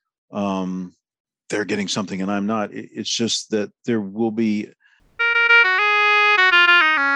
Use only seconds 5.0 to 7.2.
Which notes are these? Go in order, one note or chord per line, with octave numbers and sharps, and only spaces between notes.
A#4
A#4
A#4
F#4
G#4
F#4
F4
F4
D#4
C#4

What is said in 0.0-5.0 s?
um they're getting something and i'm not it's just that there will be